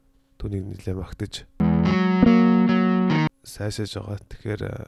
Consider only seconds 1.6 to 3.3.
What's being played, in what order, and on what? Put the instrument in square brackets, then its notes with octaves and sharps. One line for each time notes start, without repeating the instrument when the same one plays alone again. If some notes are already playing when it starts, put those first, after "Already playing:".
Already playing: [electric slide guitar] E2 [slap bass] G#3
[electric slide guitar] F#3
[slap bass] B3
[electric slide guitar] F#3 [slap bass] A#3
[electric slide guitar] F#3
D#3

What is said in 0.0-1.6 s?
түүнийг нэлээд магтаж